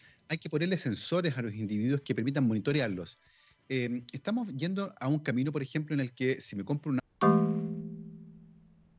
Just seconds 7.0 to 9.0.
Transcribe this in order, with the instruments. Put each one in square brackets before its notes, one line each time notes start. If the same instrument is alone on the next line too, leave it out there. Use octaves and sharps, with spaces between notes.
[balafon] E3 G#3 A3 G4 C#6